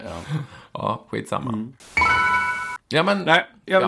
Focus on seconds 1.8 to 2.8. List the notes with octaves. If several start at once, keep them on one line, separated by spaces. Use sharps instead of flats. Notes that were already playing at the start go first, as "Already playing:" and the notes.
B5 E6 F#6 C#7